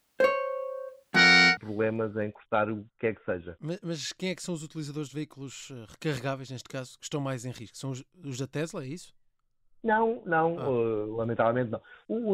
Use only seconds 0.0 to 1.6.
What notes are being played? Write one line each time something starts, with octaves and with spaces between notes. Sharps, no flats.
C5 C#5
F2 A#4 F#5